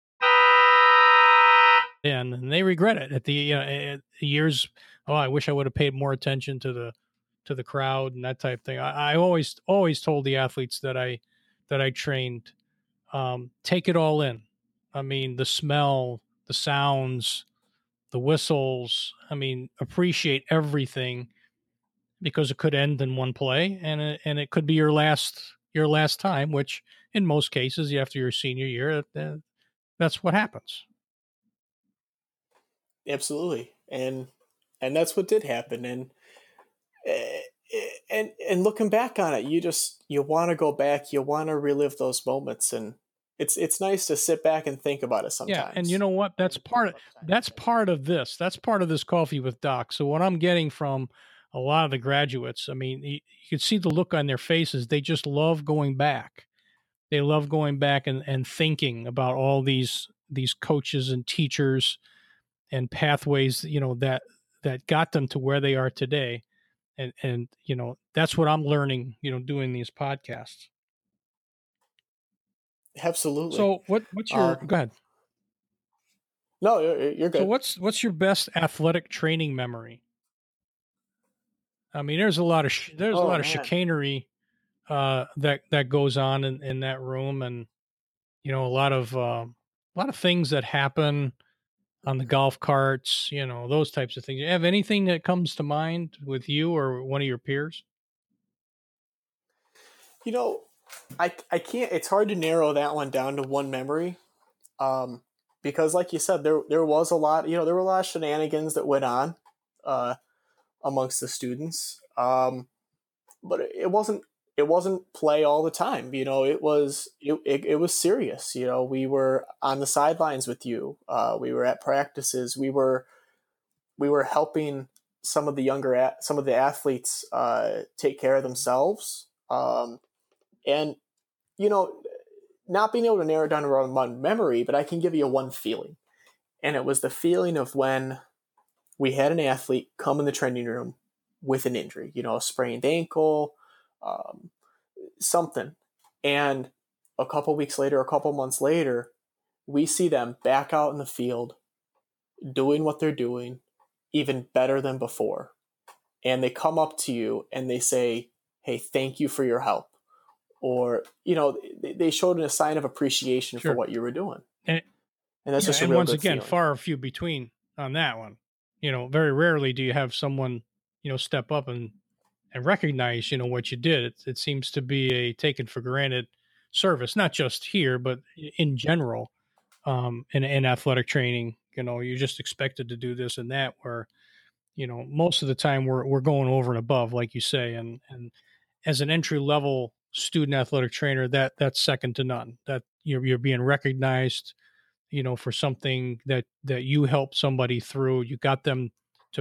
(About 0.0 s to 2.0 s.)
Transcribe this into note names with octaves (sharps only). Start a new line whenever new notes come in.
B4 G5 A#5 D#6 E6